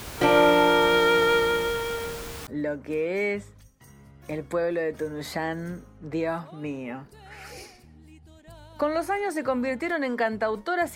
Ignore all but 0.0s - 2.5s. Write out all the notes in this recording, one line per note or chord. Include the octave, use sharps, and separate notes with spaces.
F3 D4 A#4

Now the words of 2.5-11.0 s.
Lo que es el pueblo de Tunuyán, Dios mío. Con los años se convirtieron en cantautoras